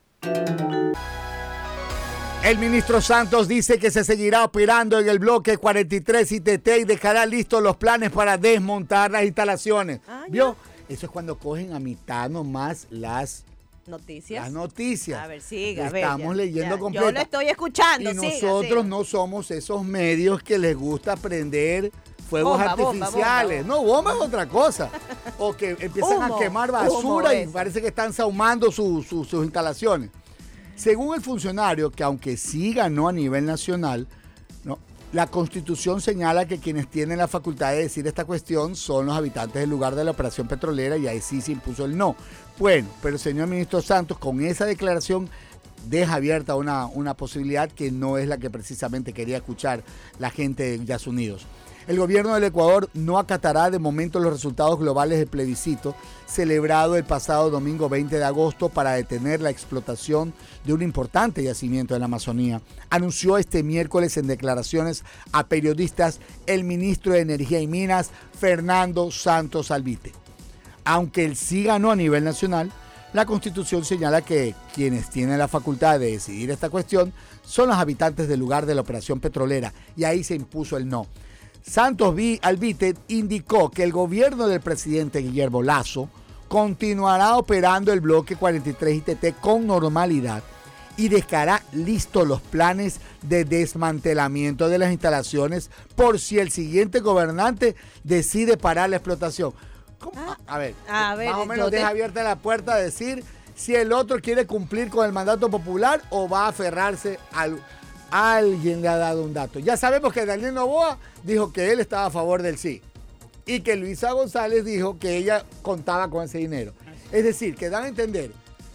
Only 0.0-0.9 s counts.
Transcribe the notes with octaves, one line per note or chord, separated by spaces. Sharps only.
F3 D4 F#4 B4 E5
F3
E3
D#3
D#4 F#4 A4